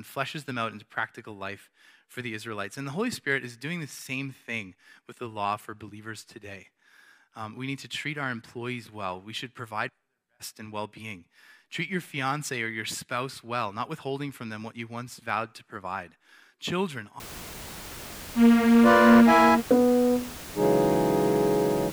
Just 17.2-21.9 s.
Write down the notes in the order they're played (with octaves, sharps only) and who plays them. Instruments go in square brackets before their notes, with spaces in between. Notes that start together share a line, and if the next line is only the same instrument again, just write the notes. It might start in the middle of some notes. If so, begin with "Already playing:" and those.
[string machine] A#3
[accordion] F4 B4 D5
E4 E5 G#5
[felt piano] B3
[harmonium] C#3 E3 F#3 G#3 D#4 G#4